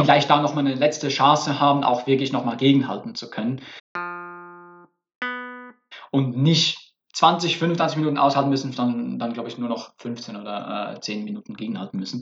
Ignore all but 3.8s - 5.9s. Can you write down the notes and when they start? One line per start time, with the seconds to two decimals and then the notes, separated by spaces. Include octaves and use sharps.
3.95 F3
5.22 B3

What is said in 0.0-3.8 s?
vielleicht da nochmal eine letzte Chance haben, auch wirklich nochmal gegenhalten zu können